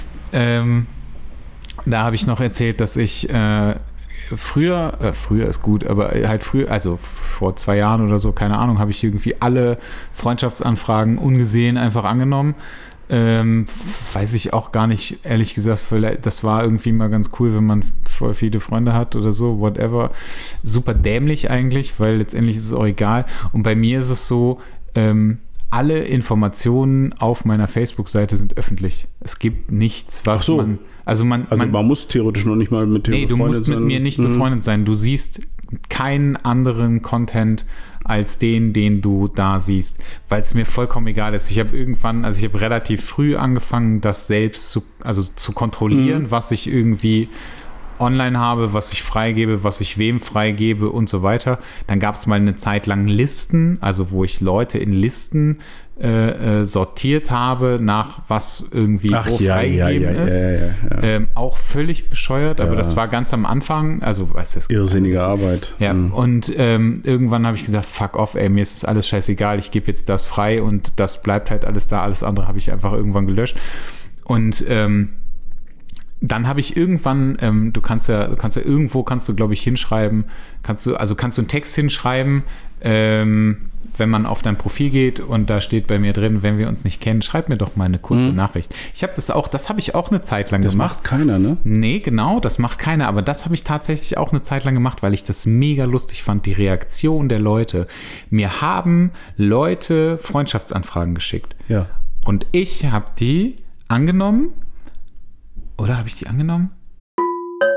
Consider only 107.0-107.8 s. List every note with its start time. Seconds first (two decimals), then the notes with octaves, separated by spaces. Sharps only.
107.18 F4
107.61 C#5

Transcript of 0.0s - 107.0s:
ähm, da habe ich noch erzählt, dass ich äh, früher, äh, früher ist gut, aber halt früher, also vor zwei Jahren oder so, keine Ahnung, habe ich irgendwie alle Freundschaftsanfragen ungesehen einfach angenommen. Ähm, weiß ich auch gar nicht, ehrlich gesagt, vielleicht, das war irgendwie mal ganz cool, wenn man voll viele Freunde hat oder so, whatever. Super dämlich eigentlich, weil letztendlich ist es auch egal. Und bei mir ist es so, ähm, alle Informationen auf meiner Facebook-Seite sind öffentlich. Es gibt nichts, was so. man. Also man, Also man, man, muss theoretisch noch nicht mal mit dir Nee, du befreundet musst mit sein. mir nicht Mhm. befreundet sein. Du siehst keinen anderen Content als den, den du da siehst, weil es mir vollkommen egal ist. Ich habe irgendwann, also ich habe relativ früh angefangen, das selbst zu, also zu kontrollieren, Mhm. was ich irgendwie online habe, was ich freigebe, was ich wem freigebe und so weiter. Dann gab es mal eine Zeit lang Listen, also wo ich Leute in Listen äh, äh, sortiert habe, nach was irgendwie Ach wo ja, freigegeben ja, ist. ja, ja. Ähm, auch völlig bescheuert, aber das war ganz am Anfang, also was ist Irrsinnige Arbeit. Ja, Mhm. und ähm, irgendwann habe ich gesagt, fuck off, ey, mir ist das alles scheißegal, ich gebe jetzt das frei und das bleibt halt alles da, alles andere habe ich einfach irgendwann gelöscht. Und ähm, dann habe ich irgendwann, ähm, du kannst ja, du kannst ja irgendwo, kannst du, glaube ich, hinschreiben, kannst du, also kannst du einen Text hinschreiben, ähm, wenn man auf dein Profil geht und da steht bei mir drin, wenn wir uns nicht kennen, schreib mir doch mal eine kurze Mhm. Nachricht. Ich habe das auch, das habe ich auch eine Zeit lang Das gemacht. macht keiner, ne? Nee, genau, das macht keiner, aber das habe ich tatsächlich auch eine Zeit lang gemacht, weil ich das mega lustig fand, die Reaktion der Leute. Mir haben Leute Freundschaftsanfragen geschickt Ja. und ich habe die angenommen. Oder habe ich die angenommen?